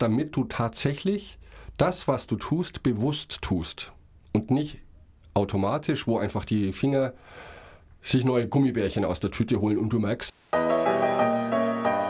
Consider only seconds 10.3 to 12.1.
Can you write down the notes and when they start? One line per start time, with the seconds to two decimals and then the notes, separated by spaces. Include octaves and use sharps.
10.53 E2 B4 D#5
10.69 C#5 E5
10.85 B2 G3 E5 G#5
11.02 D#5 G5
11.19 A#2 D#5 G5
11.52 A#3 C#4 C#5 E5
11.85 G2 D#5 G5